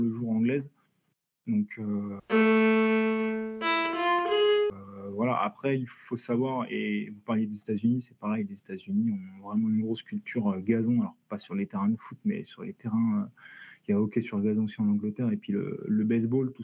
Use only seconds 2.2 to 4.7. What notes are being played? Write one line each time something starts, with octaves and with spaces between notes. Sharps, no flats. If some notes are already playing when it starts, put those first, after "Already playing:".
A3
E4
F4
G#4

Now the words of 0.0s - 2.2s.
le jour anglaises. Donc